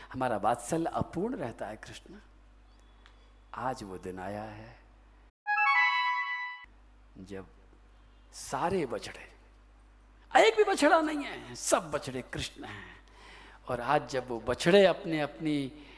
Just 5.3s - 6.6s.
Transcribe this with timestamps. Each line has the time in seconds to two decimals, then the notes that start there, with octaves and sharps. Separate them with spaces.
5.47 G#5
5.57 E6
5.66 C#6
5.75 B5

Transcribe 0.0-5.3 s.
हमारा वात्सल्य अपूर्ण रहता है, कृष्ण। आज वो दिन आया है